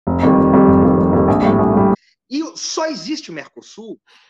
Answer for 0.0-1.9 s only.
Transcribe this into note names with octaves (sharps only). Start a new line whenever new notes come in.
F1
F2 D#3 G3
F1
F2 D#3 G3
F1
F2 D#3 G3
F1
F2 D#3 G3
A#1
A2 G3
A#1
A2 G3